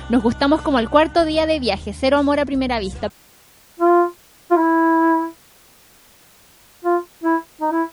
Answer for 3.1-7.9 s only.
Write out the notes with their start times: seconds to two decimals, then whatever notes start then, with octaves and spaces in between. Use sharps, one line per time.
3.80 F4
4.51 F4
4.56 E4
6.85 F4
7.24 E4
7.61 D#4
7.71 E4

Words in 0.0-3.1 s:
Nos gustamos como el cuarto día de viaje, cero amor a primera vista.